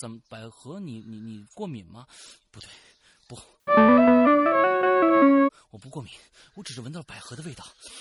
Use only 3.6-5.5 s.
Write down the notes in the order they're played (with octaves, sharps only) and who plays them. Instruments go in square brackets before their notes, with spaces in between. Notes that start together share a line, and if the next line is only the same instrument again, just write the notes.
[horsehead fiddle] D5
[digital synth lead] A3
B3
[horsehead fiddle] E5
[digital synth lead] B3
[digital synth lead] D4 [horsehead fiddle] D5
[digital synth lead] E4
[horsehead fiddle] C#5
[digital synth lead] F#4
[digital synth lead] F#4 [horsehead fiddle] C#5
[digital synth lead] E4
[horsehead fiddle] C#5
[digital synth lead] C#4